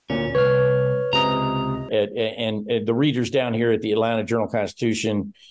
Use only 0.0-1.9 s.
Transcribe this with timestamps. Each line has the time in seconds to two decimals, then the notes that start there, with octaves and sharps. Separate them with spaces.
0.10 D2 A#2 C#4
0.35 C2 B4 C#5 F6
1.13 C#2 C3 D#5 A#5